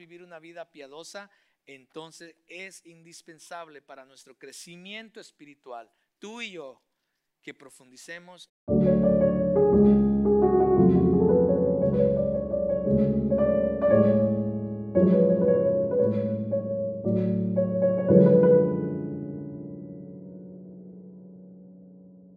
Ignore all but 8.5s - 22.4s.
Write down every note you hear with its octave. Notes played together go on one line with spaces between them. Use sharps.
D2 D3 F#3 A3 D5
C#5
D5
C#5
G#4
C#2 C#3 G#3 G#4
G#4
F#4
F#4
F2 C#3 F#3 A3 F4
F#4
G#4
A4
B4
C#5
B4
C#2 C#3 F#3 C#5
B4
C#5
D5
C#5
D5
C#5
D2 C#3 G#3
C#5
D5
D5
A2 G#3 C#5
F#2 F3 G#3 C#5
B4
C#5
B4
C#5
B4
A2 G#3 C#5
C#5
A2 F#3 A3 D5
C#5
C#5
C#5
F#2 D3 F3 G#3 B4
B4
B4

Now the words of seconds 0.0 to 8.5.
vivir una vida piadosa, entonces es indispensable para nuestro crecimiento espiritual, tú y yo, que profundicemos